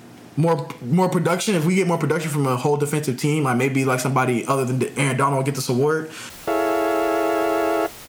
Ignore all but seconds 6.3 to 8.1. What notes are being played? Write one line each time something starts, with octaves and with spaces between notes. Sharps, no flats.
E4 G#4 A4 C#5 E5 F5